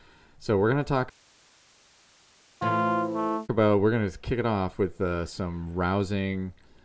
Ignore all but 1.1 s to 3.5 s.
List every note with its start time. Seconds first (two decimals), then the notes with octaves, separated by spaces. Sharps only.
2.62 A2 E3 F3 F4
3.14 A3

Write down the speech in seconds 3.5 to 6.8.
about. We're going to kick it off with uh, some rousing,